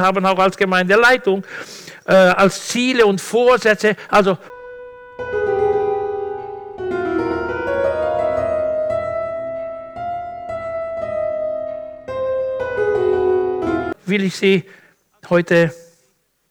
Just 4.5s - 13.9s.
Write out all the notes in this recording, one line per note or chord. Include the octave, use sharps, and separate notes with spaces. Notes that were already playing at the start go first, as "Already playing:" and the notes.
Already playing: B4
B4
G#4
G4
G#4
G4
F#4
F4
E4
A#4
A#4
B4
C#5
D#5
F5
E5
D#5
E5
F5
E5
E5
D#5
C5
B4
G#4
F#4
F#4
E4
F4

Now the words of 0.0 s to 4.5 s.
haben, auch als Gemeindeleitung, äh, als Ziele und Vorsätze. Also